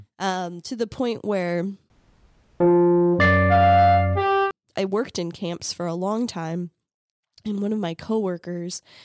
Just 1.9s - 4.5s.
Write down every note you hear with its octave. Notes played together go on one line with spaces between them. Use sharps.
F3
F#2 D5 C7
F5
G4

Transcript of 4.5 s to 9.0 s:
I worked in camps for a long time. And one of my coworkers,